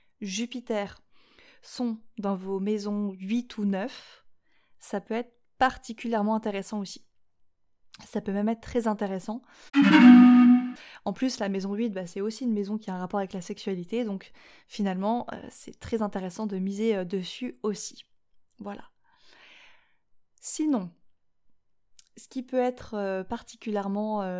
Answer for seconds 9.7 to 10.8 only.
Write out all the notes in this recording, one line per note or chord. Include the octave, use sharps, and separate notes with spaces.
C#4
G3
D#4
B3